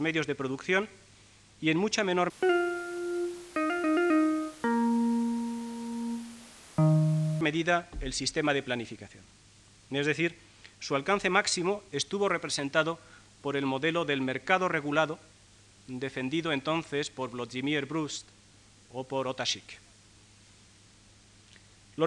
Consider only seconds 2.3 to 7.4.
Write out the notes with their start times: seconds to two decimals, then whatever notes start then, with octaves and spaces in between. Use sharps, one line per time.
2.43 F#4
2.49 F4
3.56 D#4
3.70 F4
3.84 D#4
3.97 F4
4.10 D#4
4.64 A#3
6.78 D#3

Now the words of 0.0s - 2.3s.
medios de producción y en mucha menor